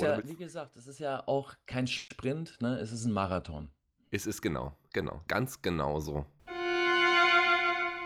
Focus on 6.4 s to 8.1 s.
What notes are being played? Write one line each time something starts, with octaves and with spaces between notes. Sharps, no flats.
F4 F#5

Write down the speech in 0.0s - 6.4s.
Ja, wie gesagt, es ist ja auch kein Sprint, ne? es ist ein Marathon. Es ist genau, genau, ganz genau so.